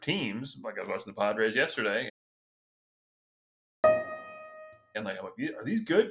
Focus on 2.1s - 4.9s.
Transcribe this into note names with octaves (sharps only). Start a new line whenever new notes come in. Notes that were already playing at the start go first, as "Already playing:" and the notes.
D#5